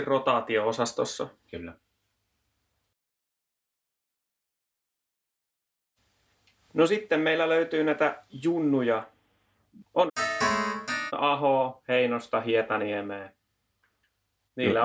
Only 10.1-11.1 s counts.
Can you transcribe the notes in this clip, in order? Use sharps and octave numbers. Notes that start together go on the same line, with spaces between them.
D#4 A4 E5
G#3 A3 E4 G#4 C#5
D4 D#4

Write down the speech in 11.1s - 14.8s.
Aho, Heinosta, Hietaniemeä. Niillä